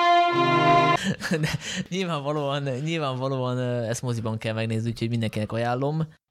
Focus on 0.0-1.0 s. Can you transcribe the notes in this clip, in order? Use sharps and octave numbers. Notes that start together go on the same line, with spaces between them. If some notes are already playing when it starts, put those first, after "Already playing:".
Already playing: F4
C3 D#3 F4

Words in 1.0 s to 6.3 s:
De nyilvánvalóan, nyilvánvalóan ezt moziban kell megnézni, úgyhogy mindenkinek ajánlom.